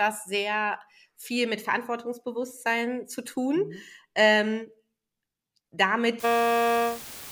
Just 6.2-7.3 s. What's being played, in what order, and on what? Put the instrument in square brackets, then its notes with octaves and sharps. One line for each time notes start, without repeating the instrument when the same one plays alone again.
[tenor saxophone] A#3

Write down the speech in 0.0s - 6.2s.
das sehr viel mit Verantwortungsbewusstsein zu tun. Mhm. Ähm, damit